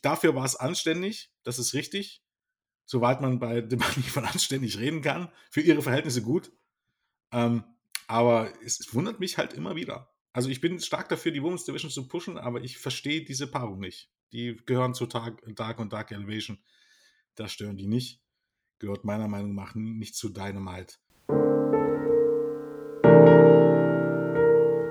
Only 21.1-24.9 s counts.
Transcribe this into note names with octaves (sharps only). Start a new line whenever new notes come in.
D3 A3 C4 A#4
A4
A#4
A#4
A#4
C3 E3 A3 D4 A#4
A#4
A#4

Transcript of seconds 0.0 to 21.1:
Dafür war es anständig, das ist richtig. Soweit man bei The Bunny von anständig reden kann. Für ihre Verhältnisse gut. Ähm, aber es, es wundert mich halt immer wieder. Also ich bin stark dafür, die Women's Division zu pushen, aber ich verstehe diese Paarung nicht. Die gehören zu Dark, Dark und Dark Elevation. Da stören die nicht. Gehört meiner Meinung nach nicht zu Dynamite.